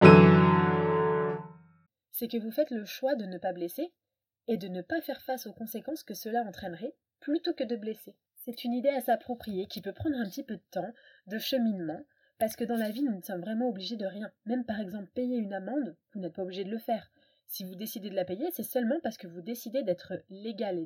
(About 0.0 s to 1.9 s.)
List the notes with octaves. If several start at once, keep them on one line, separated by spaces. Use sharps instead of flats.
F#2 D3 E3 F#3 E6 D#7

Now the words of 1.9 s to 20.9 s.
c'est que vous faites le choix de ne pas blesser et de ne pas faire face aux conséquences que cela entraînerait plutôt que de blesser. C'est une idée à s'approprier qui peut prendre un petit peu de temps, de cheminement, parce que dans la vie, nous ne sommes vraiment obligés de rien. Même par exemple payer une amende, vous n'êtes pas obligé de le faire. Si vous décidez de la payer, c'est seulement parce que vous décidez d'être légal et